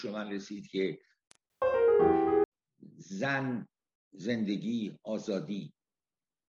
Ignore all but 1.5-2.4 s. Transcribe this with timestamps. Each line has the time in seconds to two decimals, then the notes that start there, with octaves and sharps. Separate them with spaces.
1.62 C5
1.74 A#4
1.88 G#4
1.99 E2 E3 G4
2.27 G#4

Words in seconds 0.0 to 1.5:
من رسید که